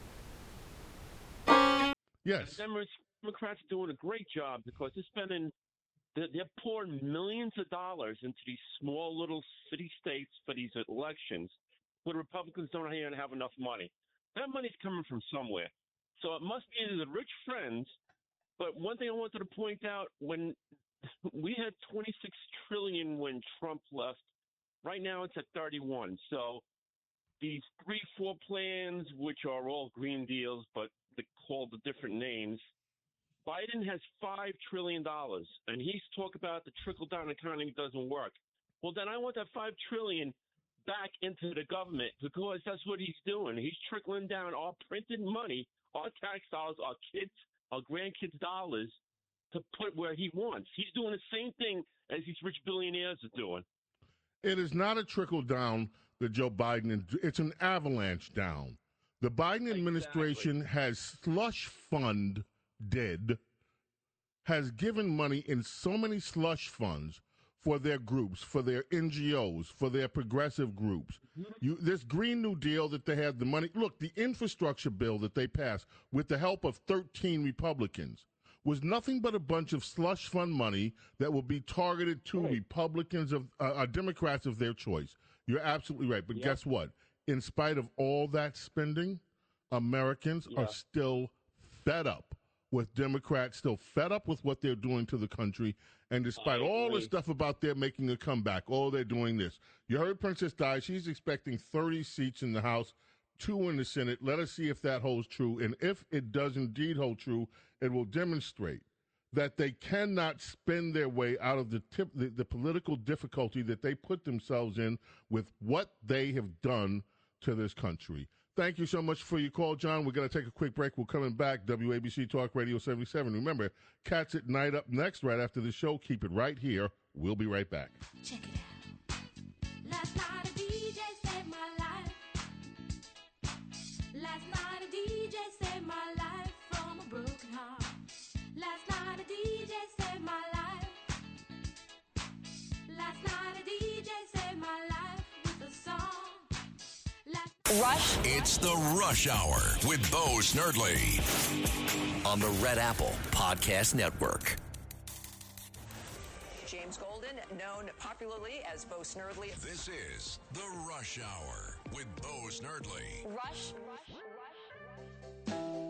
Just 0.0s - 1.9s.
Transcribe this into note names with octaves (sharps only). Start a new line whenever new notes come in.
C#4 G4 A#4 C5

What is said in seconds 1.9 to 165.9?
Yes. The Democrats, Democrats are doing a great job because they're spending, they're, they're pouring millions of dollars into these small little city states for these elections, where Republicans don't even have enough money. That money's coming from somewhere, so it must be either the rich friends. But one thing I wanted to point out when we had 26 trillion when Trump left. Right now it's at 31. So these three, four plans, which are all green deals, but called the different names. Biden has five trillion dollars, and he's talking about the trickle down economy doesn't work. Well, then I want that five trillion back into the government because that's what he's doing. He's trickling down our printed money, our tax dollars, our kids, our grandkids' dollars to put where he wants. He's doing the same thing as these rich billionaires are doing. It is not a trickle down that Joe Biden, it's an avalanche down. The Biden administration has slush funded, has given money in so many slush funds for their groups, for their NGOs, for their progressive groups. Mm-hmm. You, this Green New Deal that they had the money. Look, the infrastructure bill that they passed with the help of 13 Republicans was nothing but a bunch of slush fund money that will be targeted to Republicans of uh, uh, Democrats of their choice. You're absolutely right. But guess what? In spite of all that spending, Americans Yeah. are still fed up with Democrats, still fed up with what they're doing to the country. And despite all the stuff about their making a comeback, oh, they're doing this. You heard Princess Di. She's expecting 30 seats in the House, two in the Senate. Let us see if that holds true. And if it does indeed hold true, it will demonstrate that they cannot spend their way out of the, tip, the, the political difficulty that they put themselves in with what they have done to this country. Thank you so much for your call, John. We're going to take a quick break. We're coming back. WABC Talk Radio 77. Remember, Cats at Night up next, right after the show. Keep it right here. We'll be right back. Last Last night a DJ saved my life from a broken heart. Last night a DJ saved my life. Last night a DJ saved my life with a song. Last Rush. It's the Rush Hour with Bo Snerdley on the Red Apple Podcast Network. James Golden, known popularly as Bo Snerdley. This is the Rush Hour with Bo Snerdley. Rush. Rush, Rush, Rush.